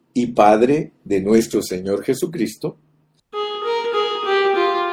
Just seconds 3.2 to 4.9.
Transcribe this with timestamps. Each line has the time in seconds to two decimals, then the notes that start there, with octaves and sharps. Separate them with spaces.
3.34 G#4
3.64 A#4
3.94 G#4
4.24 G4
4.55 F4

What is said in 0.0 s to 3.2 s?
y Padre de nuestro Señor Jesucristo,